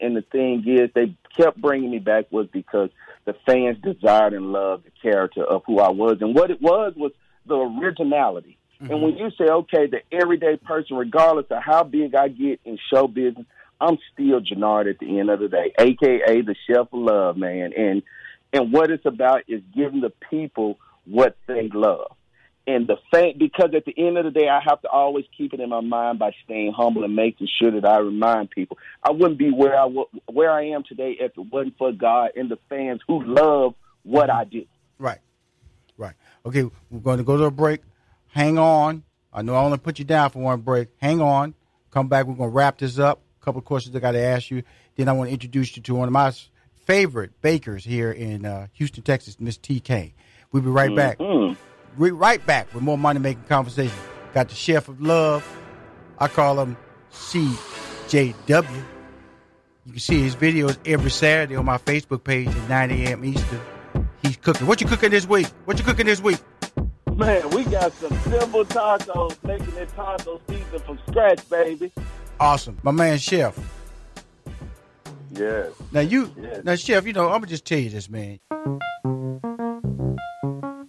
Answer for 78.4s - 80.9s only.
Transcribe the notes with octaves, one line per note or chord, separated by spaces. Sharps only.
D#4
C#3
F5
C3
A#3
A#3
C2
C2
F5
C#3
C#4